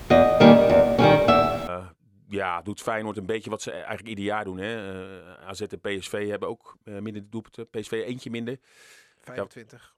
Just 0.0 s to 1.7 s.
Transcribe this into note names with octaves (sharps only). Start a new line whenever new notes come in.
E2 D#5
D#3 G3 A#3 C#4
E2
D#3 G3 A#3 C#4
E2 E5